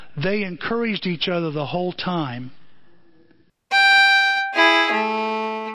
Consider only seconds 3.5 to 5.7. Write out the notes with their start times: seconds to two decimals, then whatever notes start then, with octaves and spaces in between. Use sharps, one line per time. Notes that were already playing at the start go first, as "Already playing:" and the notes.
3.72 G5
4.54 E4 G#4
4.92 A3